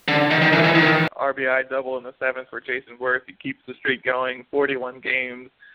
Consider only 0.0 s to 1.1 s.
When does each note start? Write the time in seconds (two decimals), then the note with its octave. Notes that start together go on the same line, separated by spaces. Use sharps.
0.08 D3
0.31 D#3
0.42 D#3
0.53 E3
0.64 E3
0.75 D#3